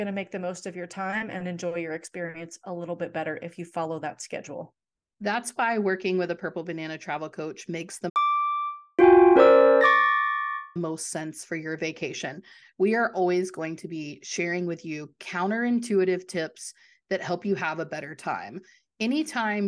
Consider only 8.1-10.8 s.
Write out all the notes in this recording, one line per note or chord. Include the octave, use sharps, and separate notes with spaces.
D6
F4 F#4 G5 G#5
C#4 A#4 C5 D5 E6
C#6 D6 A6 A#6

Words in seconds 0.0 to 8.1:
going to make the most of your time and enjoy your experience a little bit better if you follow that schedule. That's why working with a Purple Banana travel coach makes the